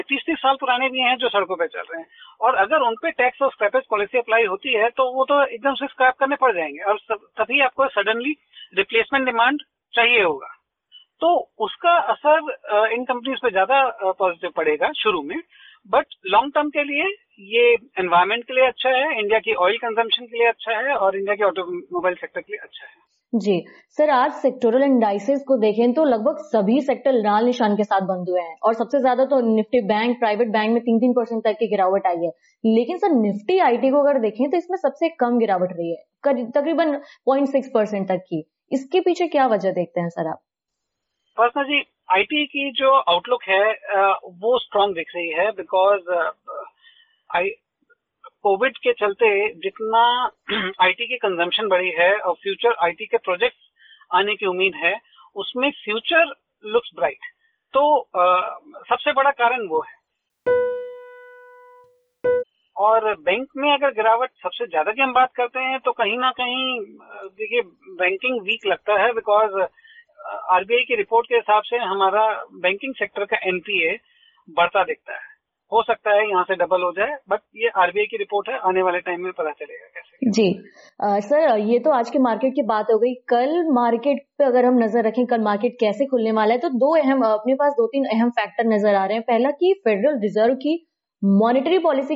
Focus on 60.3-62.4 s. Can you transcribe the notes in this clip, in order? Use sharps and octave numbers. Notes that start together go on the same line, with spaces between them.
B4
B4